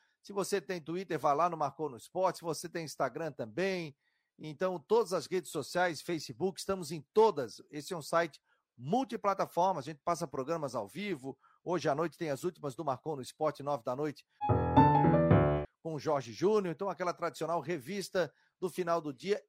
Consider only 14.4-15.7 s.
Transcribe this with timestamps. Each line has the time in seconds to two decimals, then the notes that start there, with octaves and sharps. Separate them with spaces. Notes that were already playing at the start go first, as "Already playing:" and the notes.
Already playing: G#5
14.49 E1
14.77 D3 A5
14.95 G#5
15.04 E2
15.13 D5
15.31 D2